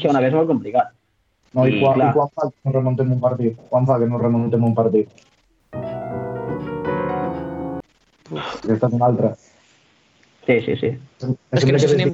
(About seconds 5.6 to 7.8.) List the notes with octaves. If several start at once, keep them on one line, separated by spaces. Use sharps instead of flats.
C2 B2 G3 D#5
E5
F#5
F5
C2 B2 G3 B4
B4
A#4
D#2 D3 F#3 B4
A#4
D#2 D3 F#3 B4
C5
F#5
E2 C#3 F3
C#3 F3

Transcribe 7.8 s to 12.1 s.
Aquesta és una altra. Sí, sí, sí. Em És que no sé si n'hem